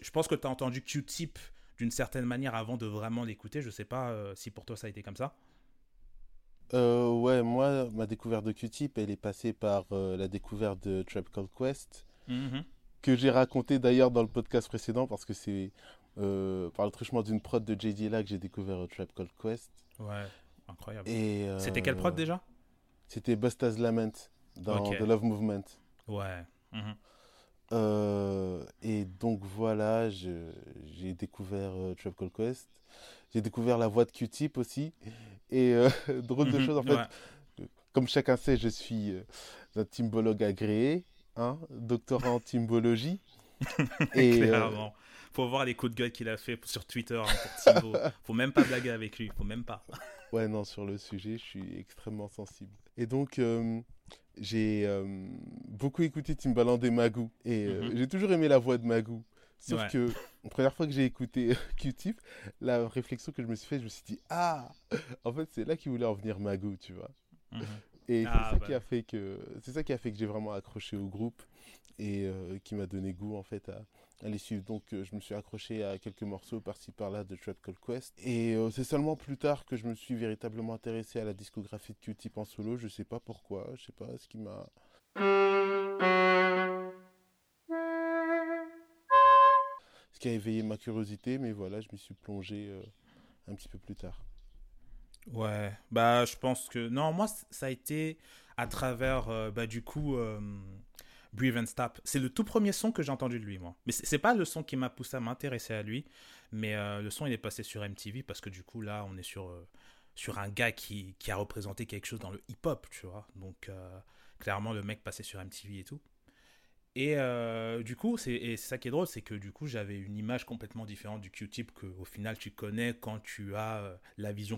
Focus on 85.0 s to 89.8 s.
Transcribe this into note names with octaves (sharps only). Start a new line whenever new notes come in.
G3
F#3
E4
C#5 C6 G#6